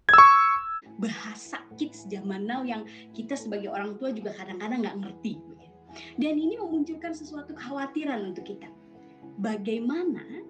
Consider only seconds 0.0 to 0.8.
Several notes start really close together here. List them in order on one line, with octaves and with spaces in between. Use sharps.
G#6 E6 C#6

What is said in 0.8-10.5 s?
bahasa kids zaman now yang kita sebagai orang tua juga kadang-kadang nggak ngerti dan ini memunculkan sesuatu kekhawatiran untuk kita. Bagaimana